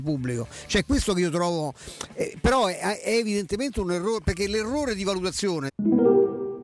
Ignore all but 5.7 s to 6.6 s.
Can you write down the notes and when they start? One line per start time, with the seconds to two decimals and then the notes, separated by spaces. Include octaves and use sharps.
5.79 G#3
5.86 E4
5.92 B3
5.99 A#4
6.05 G4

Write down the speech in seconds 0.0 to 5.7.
pubblico. Cioè, questo che io trovo. Eh, però è, è evidentemente un errore, perché l'errore di valutazione